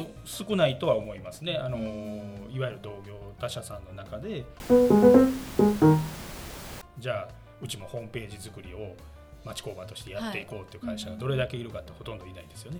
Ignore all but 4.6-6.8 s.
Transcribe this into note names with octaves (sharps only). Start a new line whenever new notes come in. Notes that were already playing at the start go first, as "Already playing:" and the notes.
B3
G#3
B3
C4
G#3
D#3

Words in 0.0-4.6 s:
あのー少ないとは思いますね。あのーいわゆる同業他社さんの中で